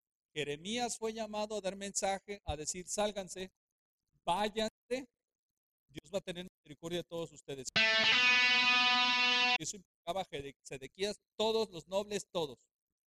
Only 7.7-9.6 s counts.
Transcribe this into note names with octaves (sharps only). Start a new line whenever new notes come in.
A3
A3
B3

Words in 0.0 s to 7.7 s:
Jeremías fue llamado a dar mensaje, a decir, sálganse, váyanse, Dios va a tener misericordia de todos ustedes.